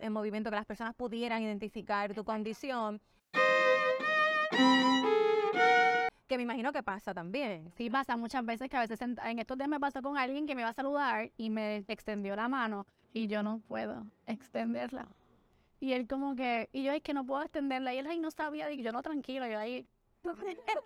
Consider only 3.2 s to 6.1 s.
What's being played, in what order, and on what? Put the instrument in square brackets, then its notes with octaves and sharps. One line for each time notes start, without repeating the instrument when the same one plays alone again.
[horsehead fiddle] C5 D#5
D#5
C4 B5
G#4 A4
A#4 F#5